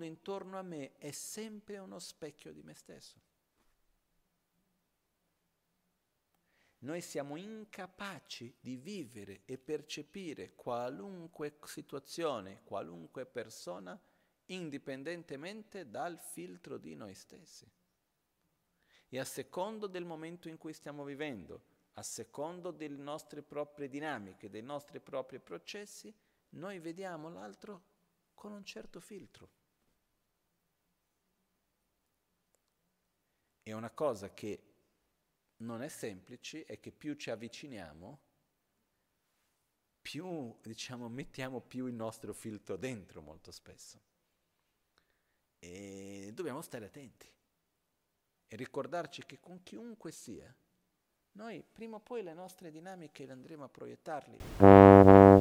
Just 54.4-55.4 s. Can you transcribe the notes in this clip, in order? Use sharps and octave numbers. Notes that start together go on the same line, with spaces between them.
G2
G2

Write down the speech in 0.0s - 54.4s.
intorno a me è sempre uno specchio di me stesso. Noi siamo incapaci di vivere e percepire qualunque situazione, qualunque persona indipendentemente dal filtro di noi stessi. E a secondo del momento in cui stiamo vivendo, a secondo delle nostre proprie dinamiche, dei nostri propri processi, noi vediamo l'altro con un certo filtro. E una cosa che non è semplice è che più ci avviciniamo, più diciamo, mettiamo più il nostro filtro dentro molto spesso. E dobbiamo stare attenti e ricordarci che con chiunque sia, noi prima o poi le nostre dinamiche le andremo a proiettarli,